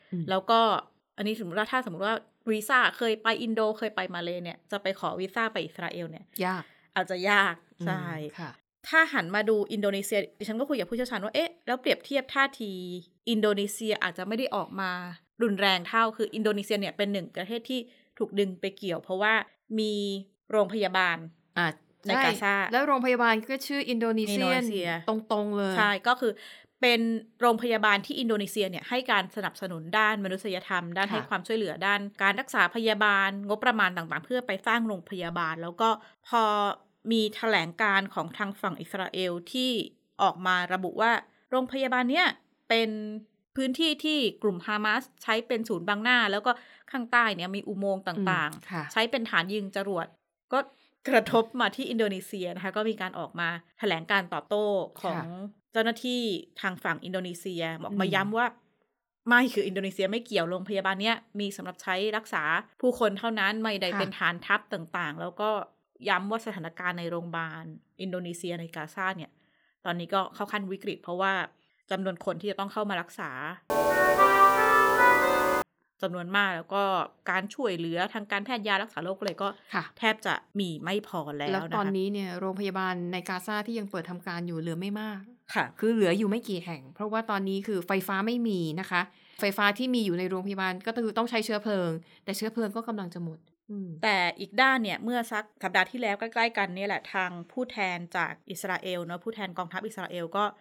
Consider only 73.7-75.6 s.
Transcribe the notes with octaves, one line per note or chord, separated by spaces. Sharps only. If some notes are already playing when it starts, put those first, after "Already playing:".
Already playing: E2 D3 A3
F#4
C2 C3 G3 G4
A4
A2 F#3 B3 D4 B4
C5